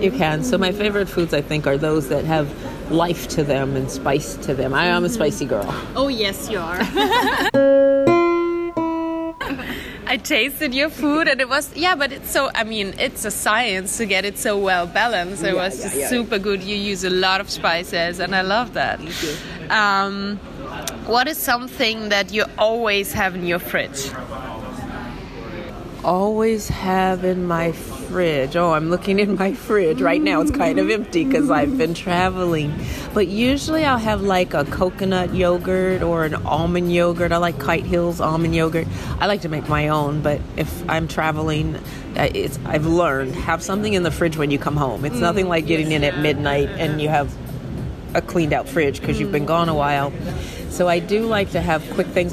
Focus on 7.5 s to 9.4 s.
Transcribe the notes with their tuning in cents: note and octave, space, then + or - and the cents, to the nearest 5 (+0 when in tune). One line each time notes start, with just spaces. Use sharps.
C#4 -20
F4 -30
E4 -15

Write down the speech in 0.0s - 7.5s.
you can. So my favorite foods, I think, are those that have life to them and spice to them. I am a mm-hmm. spicy girl. Oh yes, you are.